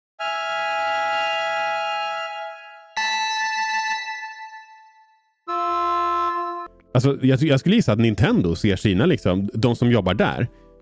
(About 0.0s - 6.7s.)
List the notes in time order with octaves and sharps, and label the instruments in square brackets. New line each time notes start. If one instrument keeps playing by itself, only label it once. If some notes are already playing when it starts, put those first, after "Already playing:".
[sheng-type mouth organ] E5 G#5 F6
[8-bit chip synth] A5 B6
[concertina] F4 E6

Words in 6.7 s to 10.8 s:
Alltså, jag, jag skulle gissa att Nintendo ser sina, liksom, de som jobbar där,